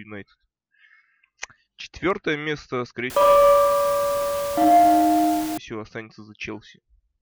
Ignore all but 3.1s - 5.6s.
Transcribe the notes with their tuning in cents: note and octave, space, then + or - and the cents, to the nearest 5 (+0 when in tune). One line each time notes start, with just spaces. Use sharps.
C#5 +45 B5 -10 D6 +0
D#4 +0 F5 +0